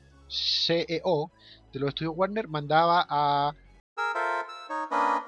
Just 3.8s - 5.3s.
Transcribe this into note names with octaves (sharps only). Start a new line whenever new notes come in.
G#4 A#4 E6
F4 A4 A#4 C5 E5
E6
D#4 C#5
A#3 C#4 D4 B4 D#5